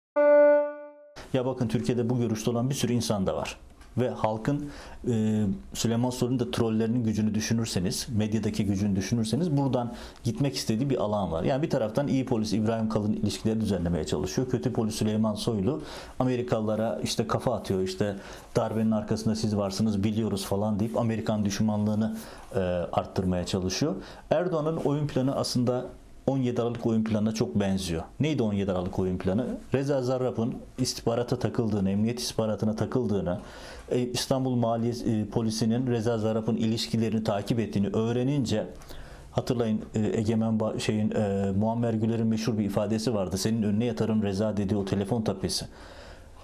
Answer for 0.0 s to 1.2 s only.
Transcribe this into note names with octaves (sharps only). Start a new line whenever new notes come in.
D4